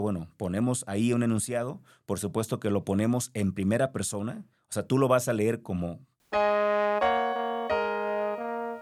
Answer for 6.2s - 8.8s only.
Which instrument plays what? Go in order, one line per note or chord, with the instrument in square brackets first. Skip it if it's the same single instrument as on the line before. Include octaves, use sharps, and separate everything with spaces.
[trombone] G#3 [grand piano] D#5 G#5
[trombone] A#3 [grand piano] C#5 F#5
[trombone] A#3
[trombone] G#3 [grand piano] A#4 D#5
[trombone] A#3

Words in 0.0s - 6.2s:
Bueno, ponemos ahí un enunciado. Por supuesto que lo ponemos en primera persona. O sea, tú lo vas a leer como,